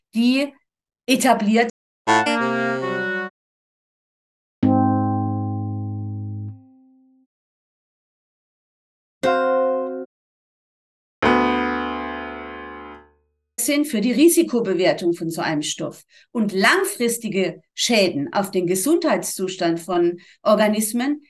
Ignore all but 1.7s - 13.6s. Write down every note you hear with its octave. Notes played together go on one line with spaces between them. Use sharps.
A2 F4 F#5 A5
A#3 D4
C3
F#3 G3 F#4
G#2 C4
C4 F#4 C5 F5
D2 B3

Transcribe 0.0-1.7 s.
die etabliert